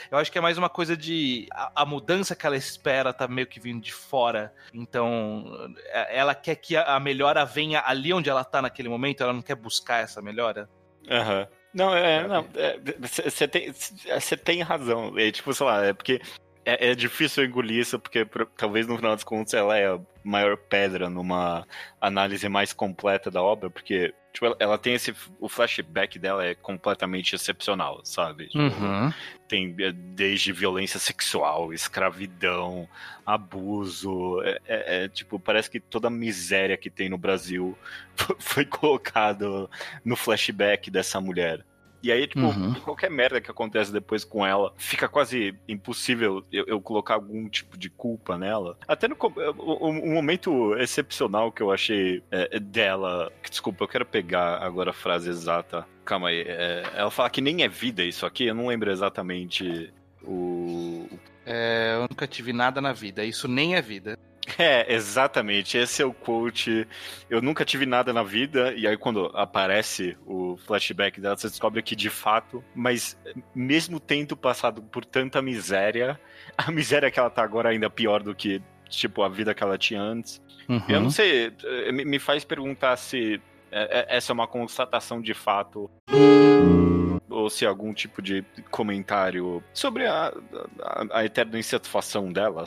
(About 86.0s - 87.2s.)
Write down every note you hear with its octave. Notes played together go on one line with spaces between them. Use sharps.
D3 G#4
F2